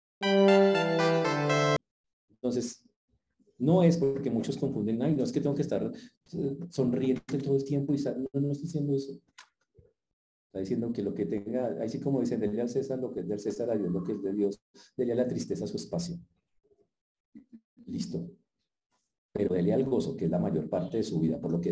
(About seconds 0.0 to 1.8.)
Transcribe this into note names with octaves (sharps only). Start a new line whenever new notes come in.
G3 G5 B5
F5 A5
E3 F5 A5
G4 B4
D3 A4 C5
C5 E5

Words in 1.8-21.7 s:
Entonces, no es porque muchos confunden, ay, no es que tengo que estar eh, sonriendo todo el tiempo y no, no estoy diciendo eso. Está diciendo que lo que tenga, así como dicen, dele al César lo que es del César a Dios, lo que es de Dios, dele a la tristeza su espacio. Listo. Pero dele al gozo, que es la mayor parte de su vida, por lo que